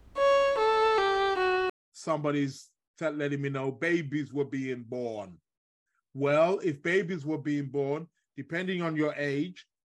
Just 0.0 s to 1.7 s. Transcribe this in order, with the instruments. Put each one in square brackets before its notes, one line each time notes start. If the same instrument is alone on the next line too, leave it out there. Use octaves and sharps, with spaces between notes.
[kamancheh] C#5
A4
G4
F#4